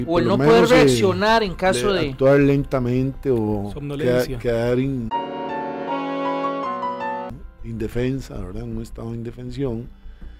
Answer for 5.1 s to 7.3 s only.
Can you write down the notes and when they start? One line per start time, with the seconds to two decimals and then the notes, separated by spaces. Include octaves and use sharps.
5.11 D#2 D3 F#3 A#3 C#4 A#5
5.49 A5
5.87 E3 G#3 C#4 F#4 A#5
6.25 B5
6.43 C#6
6.63 A#2 F#3 B3 C6
6.82 B5
7.00 A5